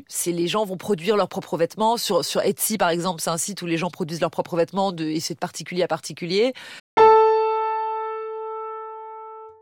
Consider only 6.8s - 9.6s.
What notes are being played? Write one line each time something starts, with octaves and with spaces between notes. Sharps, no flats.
A4 A5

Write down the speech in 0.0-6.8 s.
C'est les gens vont produire leurs propres vêtements sur sur Etsy par exemple, c'est un site où les gens produisent leurs propres vêtements de et c'est de particulier à particulier.